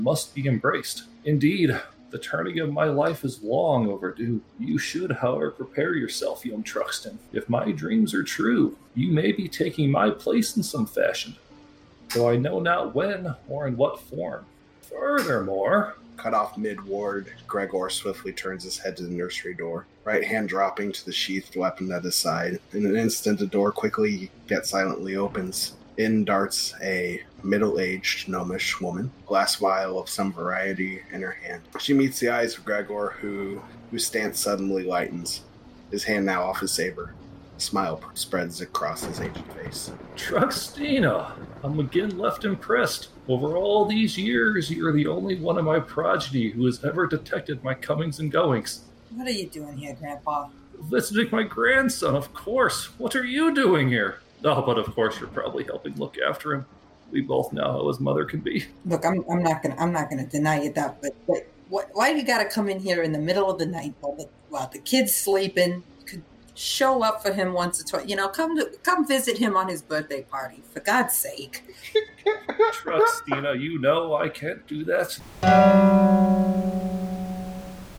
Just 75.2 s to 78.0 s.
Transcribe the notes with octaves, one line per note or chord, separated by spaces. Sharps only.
F#3 G3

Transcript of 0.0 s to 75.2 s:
must be embraced. Indeed, the turning of my life is long overdue. You should, however, prepare yourself, young Truxton. If my dreams are true, you may be taking my place in some fashion, though I know not when or in what form. Furthermore, Cut off mid ward, Gregor swiftly turns his head to the nursery door, right hand dropping to the sheathed weapon at his side. In an instant, the door quickly yet silently opens. In darts a middle aged gnomish woman, glass vial of some variety in her hand. She meets the eyes of Gregor, who, whose stance suddenly lightens, his hand now off his saber. A smile spreads across his aged face. Truxtina, I'm again left impressed. Over all these years, you're the only one of my progeny who has ever detected my comings and goings. What are you doing here, Grandpa? Visiting my grandson, of course. What are you doing here? Oh, but of course you're probably helping look after him. We both know how his mother can be. Look, I'm, I'm not gonna I'm not gonna deny you that, but, but what, why do you gotta come in here in the middle of the night while the while the kid's sleeping? Show up for him once or twice. You know, come to come visit him on his birthday party. For God's sake. Trust, Truxtina, you know I can't do that.